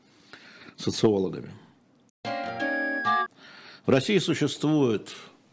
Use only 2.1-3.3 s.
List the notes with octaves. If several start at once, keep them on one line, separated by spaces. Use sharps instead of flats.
A#3 C#4 D4 G4 A#4 C5
F#2 A#2 F5
C#4 D#4 D5 G#6
A3 A#3 F#4 G#4 D6